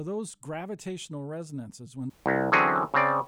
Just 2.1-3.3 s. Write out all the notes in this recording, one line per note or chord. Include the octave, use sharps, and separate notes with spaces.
C2
D3 E3 F#3 C4 C#4 G#4
C#3 C4 D5